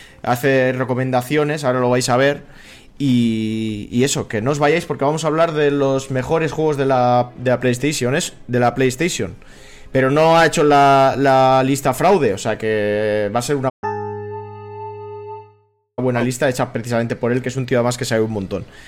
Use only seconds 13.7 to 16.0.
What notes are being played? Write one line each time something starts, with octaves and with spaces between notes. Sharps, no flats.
G#2 G#4 A5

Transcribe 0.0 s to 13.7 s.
hace recomendaciones, ahora lo vais a ver. Y, y eso, que no os vayáis porque vamos a hablar de los mejores juegos de la, de la PlayStation, es de la PlayStation. Pero no ha hecho la, la lista fraude, o sea que va a ser una